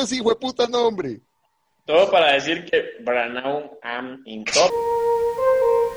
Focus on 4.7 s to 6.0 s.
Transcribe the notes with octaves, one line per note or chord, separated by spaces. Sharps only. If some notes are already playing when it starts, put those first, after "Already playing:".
Already playing: A#4
C5
A#4